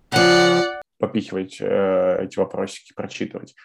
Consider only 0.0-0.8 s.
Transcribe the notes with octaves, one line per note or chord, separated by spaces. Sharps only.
C#3 F3 D5 F#5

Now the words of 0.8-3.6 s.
попихивать э, эти вопросики, прочитывать.